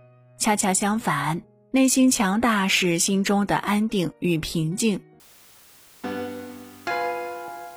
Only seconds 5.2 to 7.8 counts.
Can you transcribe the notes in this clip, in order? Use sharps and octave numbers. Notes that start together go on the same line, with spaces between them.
G2 B3 F#5
F4 B4 F5 G#5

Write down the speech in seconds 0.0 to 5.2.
恰恰相反，内心强大是心中的安定与平静，